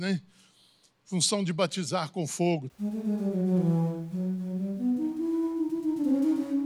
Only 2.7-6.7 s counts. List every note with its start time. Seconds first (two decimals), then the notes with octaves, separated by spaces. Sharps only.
2.79 G#3
2.92 A3
3.05 G#3
3.18 G3
3.31 F#3
3.45 F#3
3.58 E3
4.11 F#3
4.38 F#3
4.58 G3
4.78 B3
4.97 D#4
5.18 E4
5.57 D#4
5.71 E4
5.84 D#4
5.97 D4
6.05 C4
6.10 C#4
6.23 D#4
6.37 C#4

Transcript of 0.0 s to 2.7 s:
né? Função de batizar com fogo